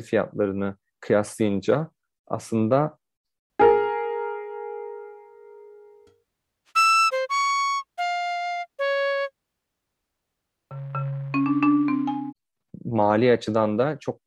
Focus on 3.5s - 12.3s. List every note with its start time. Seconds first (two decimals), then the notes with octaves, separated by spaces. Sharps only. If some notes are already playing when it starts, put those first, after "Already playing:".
3.59 G#4 A#4
6.75 E6
7.12 C5
7.30 C#6
7.98 F5
8.79 C#5
10.71 C#3
10.95 C#3
11.34 C#4
11.46 D4
11.63 D4
11.88 C4
12.07 G#5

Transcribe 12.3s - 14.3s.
mali açıdan da çok